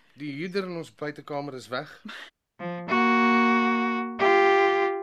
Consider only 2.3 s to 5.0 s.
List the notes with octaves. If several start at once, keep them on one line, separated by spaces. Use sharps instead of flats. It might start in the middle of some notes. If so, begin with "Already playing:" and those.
F3
A#3 F#4
F4 G4